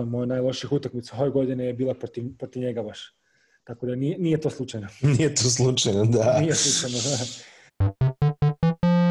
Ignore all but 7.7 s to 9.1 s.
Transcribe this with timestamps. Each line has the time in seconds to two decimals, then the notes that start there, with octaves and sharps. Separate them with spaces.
7.80 G2
8.01 C3
8.22 D3
8.42 D3
8.63 E3
8.83 F3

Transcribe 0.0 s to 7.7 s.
od moje najloših utakmica ove godine je bila protiv, protiv njega baš. Tako da nije, nije to slučajno. Nije to slučajno, da. Nije slučajno, da.